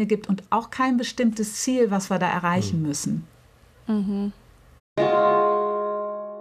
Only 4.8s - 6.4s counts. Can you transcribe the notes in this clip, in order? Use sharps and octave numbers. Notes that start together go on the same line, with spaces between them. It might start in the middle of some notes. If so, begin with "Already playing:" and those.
G#3 F4 F#4